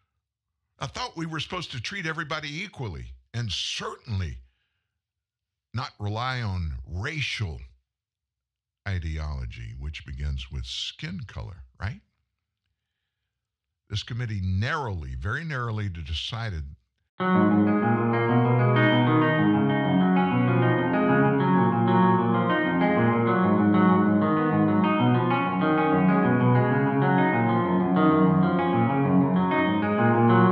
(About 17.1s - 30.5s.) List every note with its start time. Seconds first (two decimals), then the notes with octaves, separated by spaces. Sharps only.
17.20 F#3
17.35 G#2
17.51 G#2
17.67 G#3
17.82 A#2
17.97 A#2
18.13 A#3
18.29 B2
18.45 B2
18.59 G#3
18.76 D#4
18.92 B2
19.07 D#3
19.22 D#4
19.38 G#2
19.54 C#3
19.69 D#4
19.84 F#2
20.01 F#3
20.16 C#4
20.31 B2
20.48 F3
20.62 D#4
20.78 F2
20.93 G#3
21.09 C#3
21.25 C#3
21.40 F#3
21.57 A#2
21.72 A#2
21.88 F#3
22.03 A#2
22.18 A#2
22.34 F3
22.50 D#4
22.66 F2
22.81 G#3
22.97 A#2
23.13 A#2
23.27 F#3
23.44 G#2
23.59 G#2
23.74 F#3
23.90 G#2
24.06 G#2
24.22 D#3
24.37 B3
24.52 G#2
24.68 F#3
24.84 D#4
24.99 B2
25.14 F3
25.30 C#4
25.46 F#2
25.61 D#3
25.78 C#4
25.93 F#2
26.08 G#3
26.24 B2
26.40 B2
26.55 G#3
26.71 C#3
26.87 C#3
27.02 F#3
27.18 D#4
27.33 A#2
27.49 F3
27.65 F#2
27.80 F#2
27.96 D#3
28.11 F#2
28.27 F#2
28.43 F3
28.59 C#4
28.73 A#2
28.89 C#3
29.05 F#2
29.21 F#2
29.36 F#3
29.51 D#4
29.68 G#2
29.82 G#3
29.98 A#2
30.15 A#2
30.30 F#3